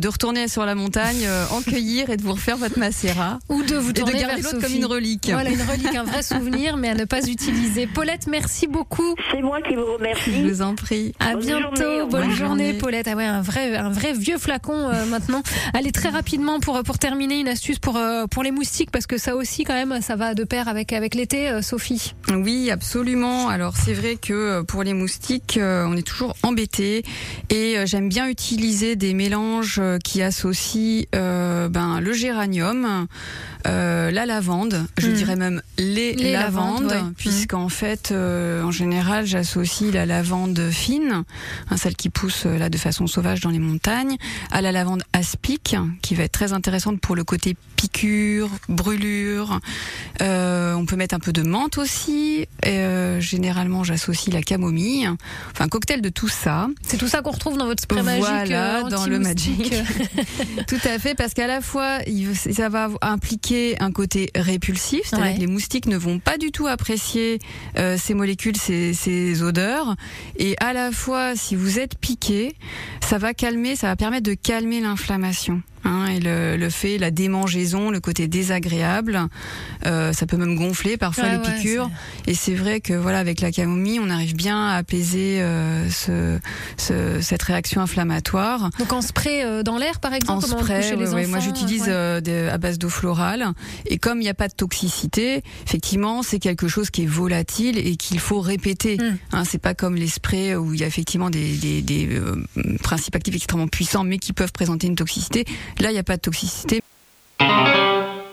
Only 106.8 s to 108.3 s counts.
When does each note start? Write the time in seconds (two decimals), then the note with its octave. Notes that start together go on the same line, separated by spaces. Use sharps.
107.41 C#3
107.49 G#3
107.57 C3
107.66 C#4
107.74 G3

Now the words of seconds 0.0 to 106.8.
de retourner sur la montagne, euh, en cueillir et de vous refaire votre macérat Ou de vous tourner vers l'autre comme une relique. Voilà, une relique, un vrai souvenir, mais à ne pas utiliser. Paulette, merci beaucoup. C'est moi qui vous Je remercie. vous en prie. À Bonne bientôt. journée, Bonne journée, journée. Paulette. Ah ouais, un vrai, un vrai vieux flacon euh, maintenant. Allez très rapidement pour pour terminer une astuce pour euh, pour les moustiques parce que ça aussi quand même ça va de pair avec avec l'été, euh, Sophie. Oui, absolument. Alors c'est vrai que pour les moustiques, euh, on est toujours embêté et euh, j'aime bien utiliser des mélanges qui associent euh, ben, le géranium, euh, la lavande, je Mhm. dirais même les, Les lavandes, lavandes, ouais. Mhm. puisqu'en fait, euh, en général, j'associe la lavande fine, hein, celle qui pousse euh, là de façon sauvage dans les montagnes, à la lavande aspic, qui va être très intéressante pour le côté piqûre, brûlure. Euh, on peut mettre un peu de menthe aussi. Et, généralement, j'associe la camomille. Enfin, un cocktail de tout ça. C'est tout ça qu'on retrouve dans votre spray magique. Voilà, dans le. Magic. Tout à fait, parce qu'à la fois, ça va impliquer un côté répulsif, c'est-à-dire Ouais. que les moustiques ne vont pas du tout apprécier euh, ces molécules, ces, ces odeurs, et à la fois, si vous êtes piqué, ça va calmer, ça va permettre de calmer l'inflammation. Hein, et le, le fait, la démangeaison, le côté désagréable, euh, ça peut même gonfler parfois Ouais, les ouais, piqûres. Et c'est vrai que voilà, avec la camomille, on arrive bien à apaiser euh, ce, ce- cette réaction inflammatoire. Donc en spray euh, dans l'air par exemple. En spray, les ouais, moi j'utilise euh, des- à base d'eau florale. Et comme il n'y a pas de toxicité, effectivement, c'est quelque chose qui est volatile et qu'il faut répéter. Mm. Hein, c'est pas comme les sprays où il y a effectivement des, des, des, euh, principes actifs extrêmement puissants, mais qui peuvent présenter une toxicité. Là, il n'y a pas de toxicité,